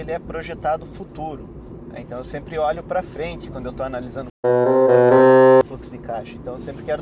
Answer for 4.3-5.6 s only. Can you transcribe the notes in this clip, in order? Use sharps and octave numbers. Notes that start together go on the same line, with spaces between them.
B2
C3
B2
C3